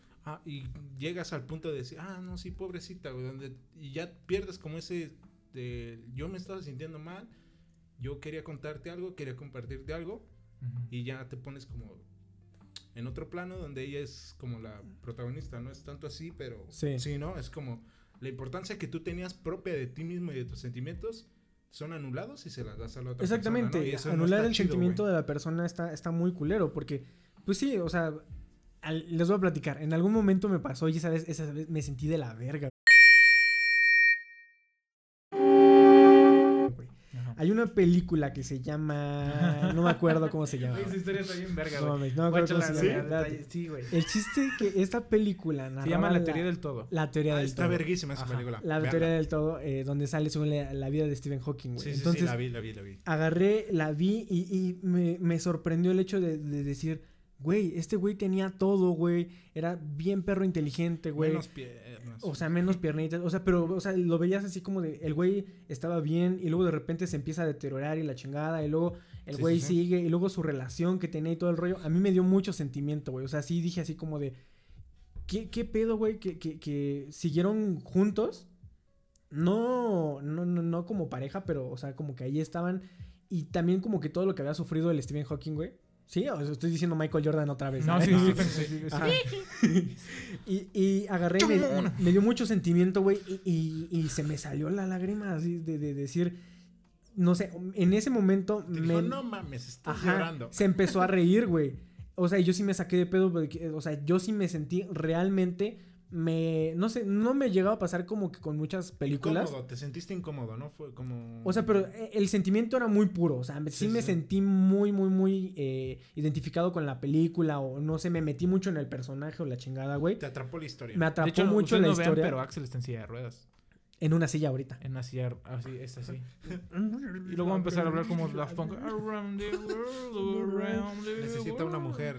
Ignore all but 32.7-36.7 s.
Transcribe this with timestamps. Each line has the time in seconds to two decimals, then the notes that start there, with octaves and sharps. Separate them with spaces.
32.87 A#6 D7
35.38 C#4 G4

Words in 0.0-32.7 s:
Ah, y llegas al punto de decir, ah, no, sí, pobrecita, güey, donde, y ya pierdes como ese de, yo me estaba sintiendo mal, yo quería contarte algo, quería compartirte algo, y ya te pones como en otro plano donde ella es como la protagonista, no es tanto así, pero Sí. sí, ¿no? Es como la importancia que tú tenías propia de ti mismo y de tus sentimientos son anulados y se las das a la otra Exactamente. persona, ¿no? Y eso no Anular está el chido, sentimiento güey. de la persona está, está muy culero. Porque, pues sí, o sea, al- les voy a platicar. En algún momento me pasó y esa vez, esa vez me sentí de la verga,